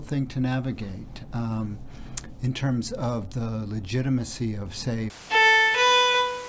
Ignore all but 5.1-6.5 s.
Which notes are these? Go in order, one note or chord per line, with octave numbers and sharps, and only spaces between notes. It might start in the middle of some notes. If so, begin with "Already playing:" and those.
A4
B4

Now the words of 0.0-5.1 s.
thing to navigate um, in terms of the legitimacy of, say,